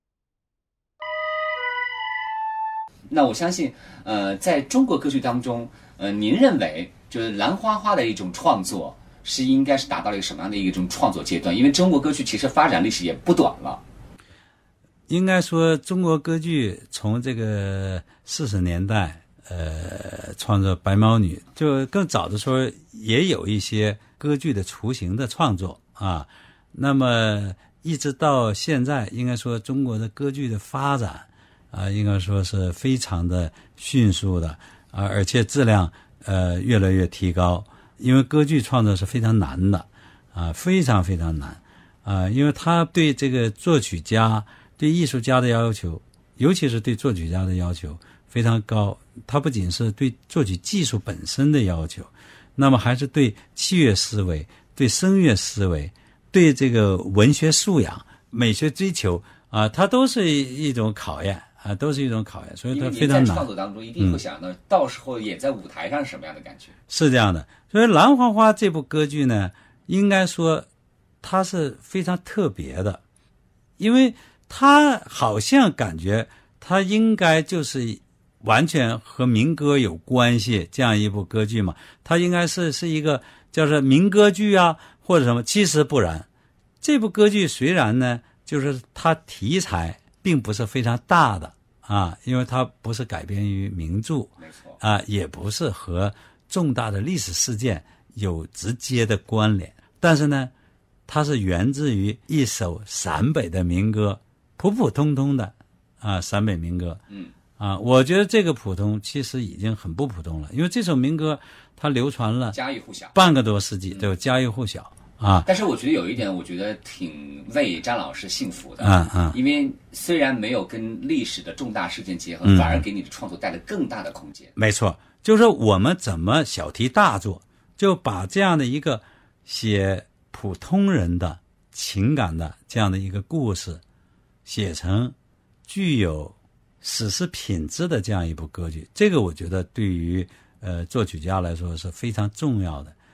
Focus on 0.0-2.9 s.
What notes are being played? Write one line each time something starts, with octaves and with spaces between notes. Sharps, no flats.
D#5 B5
B4
A5